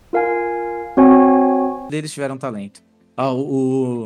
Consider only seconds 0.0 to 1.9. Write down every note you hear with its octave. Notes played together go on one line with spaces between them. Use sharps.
F4 A#4 F5 G#5
C4 F#4 C#5 G#5